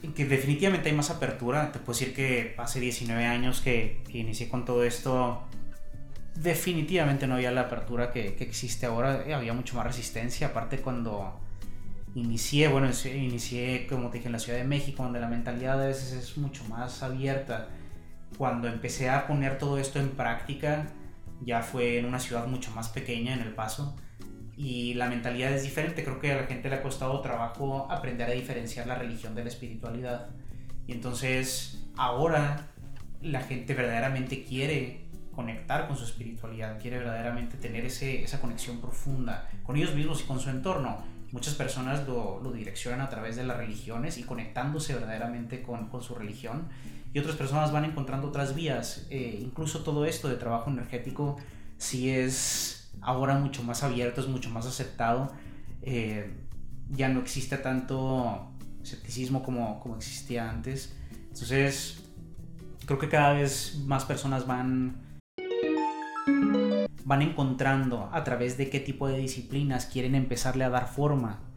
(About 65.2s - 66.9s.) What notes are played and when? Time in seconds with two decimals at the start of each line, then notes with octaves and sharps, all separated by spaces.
65.38 F#4
65.51 A#4
65.63 D#4
65.77 A5
66.02 G#6
66.16 E6
66.27 C#4
66.42 G#3
66.54 B4
66.71 D5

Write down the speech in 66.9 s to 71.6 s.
van encontrando a través de qué tipo de disciplinas quieren empezarle a dar forma